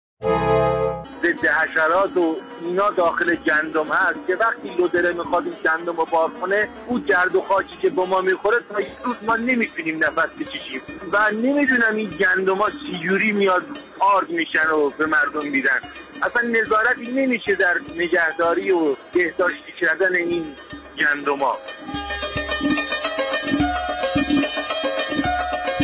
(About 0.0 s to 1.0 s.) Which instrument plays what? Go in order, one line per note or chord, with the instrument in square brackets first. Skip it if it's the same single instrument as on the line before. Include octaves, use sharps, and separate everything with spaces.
[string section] C2 E3 G#4 [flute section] A4 C5 E5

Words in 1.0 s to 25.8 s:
ضد حشرات و اینا داخل گندم هست که وقتی لودره می‌خواد این گندم رو بار کنه او گرد و خاکی که با ما می‌خوره تا یک روز ما نمی‌تونیم نفس بکشیم. و نمی‌دونم این گندم ها چجوری میاد آرد میشن و به مردم میدن. اصلا نظارتی نمیشه در نگهداری و بهداشتی کردن این گندم